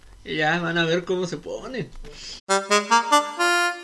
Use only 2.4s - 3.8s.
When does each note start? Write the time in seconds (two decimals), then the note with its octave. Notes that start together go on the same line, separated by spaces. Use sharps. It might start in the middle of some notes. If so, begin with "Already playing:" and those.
2.50 G3
2.71 G#3
2.91 A#3
3.12 D4
3.39 F4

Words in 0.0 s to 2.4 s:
Y ya van a ver cómo se ponen.